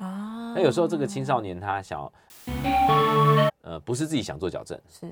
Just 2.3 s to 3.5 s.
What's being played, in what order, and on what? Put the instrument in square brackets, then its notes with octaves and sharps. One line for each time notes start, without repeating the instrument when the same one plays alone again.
[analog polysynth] C#2 B3
[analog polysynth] C#4 [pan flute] G5
[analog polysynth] D3 A3 A4 [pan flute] C#6
[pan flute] D#5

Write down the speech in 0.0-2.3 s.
啊，那有时候这个青少年他想。